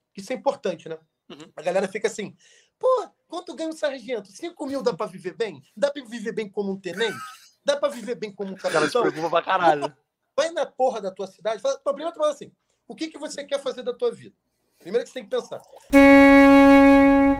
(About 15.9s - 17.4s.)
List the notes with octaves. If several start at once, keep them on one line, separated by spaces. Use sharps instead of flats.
C#4